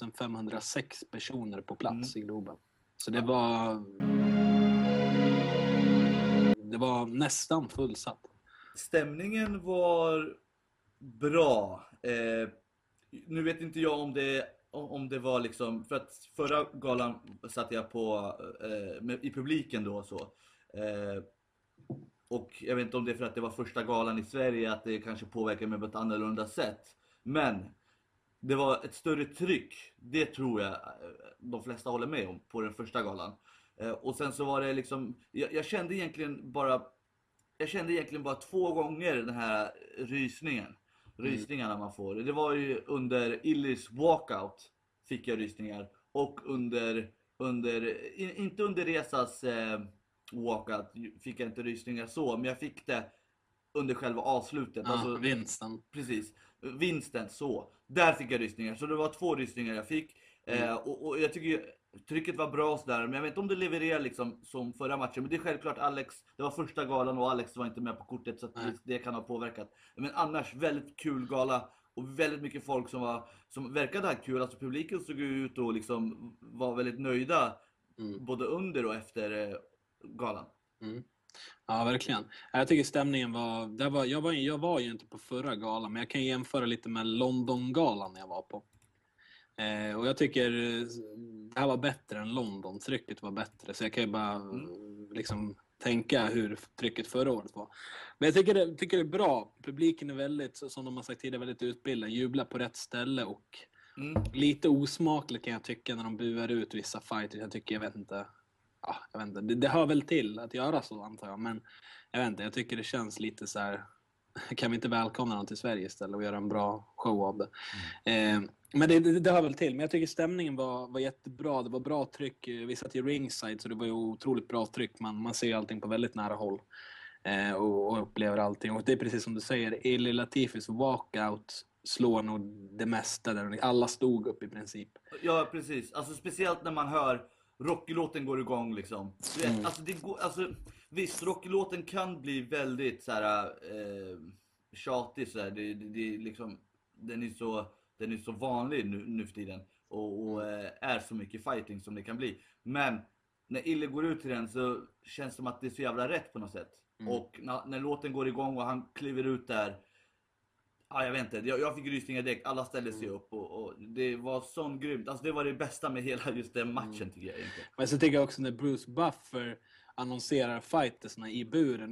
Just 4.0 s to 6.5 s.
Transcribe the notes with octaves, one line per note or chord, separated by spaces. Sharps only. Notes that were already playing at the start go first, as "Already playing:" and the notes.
Already playing: F2 C#3 G#3
F5
B4
A#4